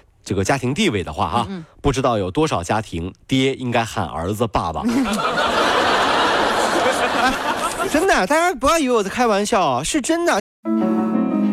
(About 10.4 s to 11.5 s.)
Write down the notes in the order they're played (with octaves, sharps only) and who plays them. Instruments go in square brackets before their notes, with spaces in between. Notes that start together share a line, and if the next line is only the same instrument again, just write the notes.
[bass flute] A3 [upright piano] E4
[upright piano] F#3
F#3
C4
[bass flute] G#3 [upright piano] D#4